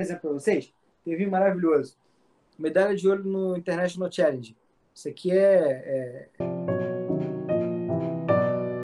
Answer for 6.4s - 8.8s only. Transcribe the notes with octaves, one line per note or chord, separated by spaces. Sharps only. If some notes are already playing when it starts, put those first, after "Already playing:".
Already playing: C3 F3 D5
B2 F#3 C#5
C3 D#3 F#3
A#2 F3 D#5
C3 E3
B2 F#3 D5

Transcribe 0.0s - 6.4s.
um exemplo para vocês. Tem vinho maravilhoso. Medalha de ouro no International Challenge. Isso aqui é, é,